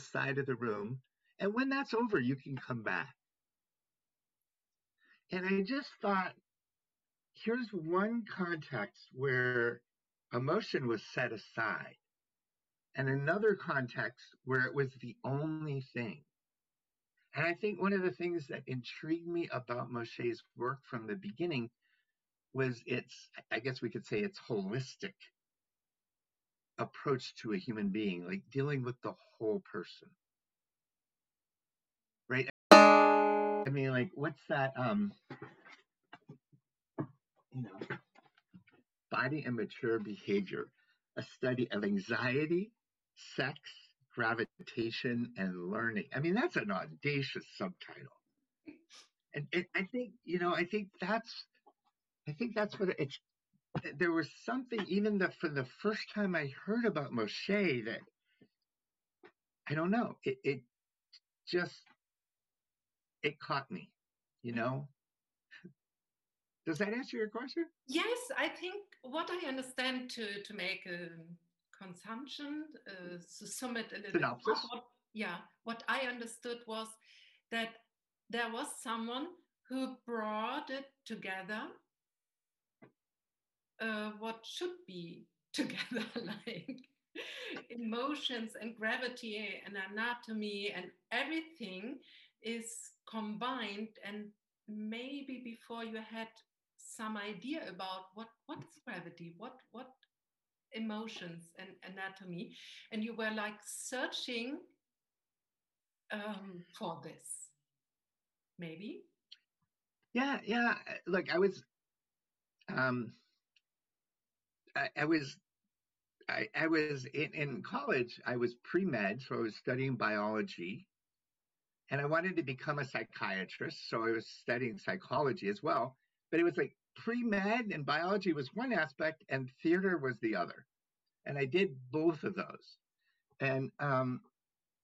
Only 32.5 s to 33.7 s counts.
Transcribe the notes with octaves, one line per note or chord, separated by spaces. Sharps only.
G#3 D4 D5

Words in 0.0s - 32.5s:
side of the room? And when that's over, you can come back. And I just thought, here's one context where emotion was set aside, and another context where it was the only thing. And I think one of the things that intrigued me about Moshe's work from the beginning was its, I guess we could say, its holistic approach to a human being, like dealing with the whole person. Right?